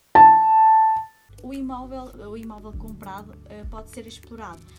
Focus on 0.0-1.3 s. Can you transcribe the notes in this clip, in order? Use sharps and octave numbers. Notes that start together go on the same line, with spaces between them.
A5